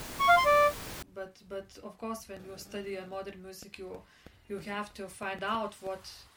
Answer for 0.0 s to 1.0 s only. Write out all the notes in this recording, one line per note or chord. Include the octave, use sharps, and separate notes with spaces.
C#6
F5
C6
D5